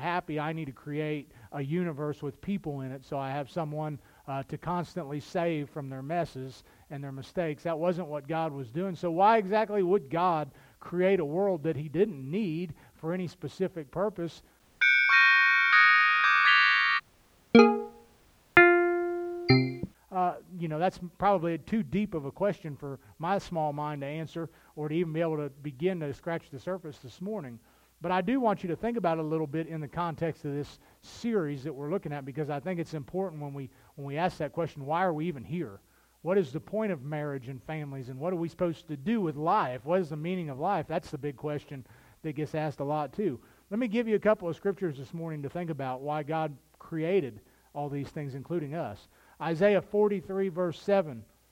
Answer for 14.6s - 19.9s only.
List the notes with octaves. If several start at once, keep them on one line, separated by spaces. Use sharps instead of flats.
F#6 G6 C#7 D7
C#6 F6 G6 A#6 D#7
D#6 F#6 G#6 A#6 C#7 D7
D6 G6 G#6
D6 G#6 A6 B6 F7 G7
A#3 G#4
F4
C3 C7 D7